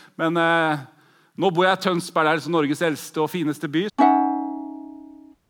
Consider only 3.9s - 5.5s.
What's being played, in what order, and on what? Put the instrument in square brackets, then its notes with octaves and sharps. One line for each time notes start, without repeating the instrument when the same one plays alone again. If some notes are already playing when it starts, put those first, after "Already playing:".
[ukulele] C#4 D#4 E5 F#5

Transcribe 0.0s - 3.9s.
Men eh, nå bor jeg i Tønsberg, det er liksom Norges eldste og fineste by.